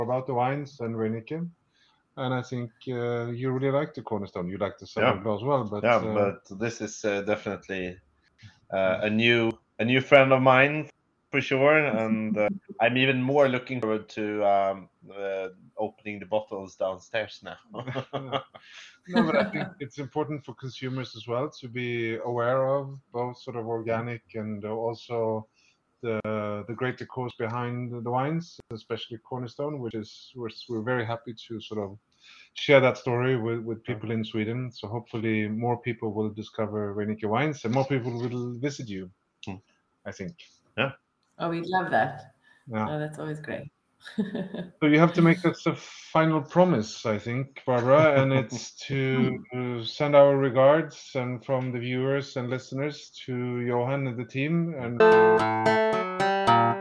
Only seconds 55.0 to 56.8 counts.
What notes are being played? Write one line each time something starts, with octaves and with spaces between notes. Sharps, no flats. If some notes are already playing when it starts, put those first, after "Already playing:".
Already playing: F3 A3 A4
A2
A2
A3
F#3
G3
A#2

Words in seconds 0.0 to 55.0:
about the wines and Reyneke. And I think uh, you really like the Cornerstone. You like the Yeah. As well, but yeah, uh, but this is uh, definitely uh, a new a new friend of mine for sure, and uh, I'm even more looking forward to um, uh, opening the bottles downstairs now. no, but I think it's important for consumers as well to be aware of both sort of organic and also the the great cause behind the wines, especially Cornerstone, which is we're, we're very happy to sort of share that story with, with people in Sweden. So hopefully more people will discover Reyneke wines and more people will visit you. Hmm. I think. Oh, we'd love that. Yeah. Oh, that's always great. So you have to make us a final promise, I think, Barbara, and it's to send our regards and from the viewers and listeners to Johan and the team, and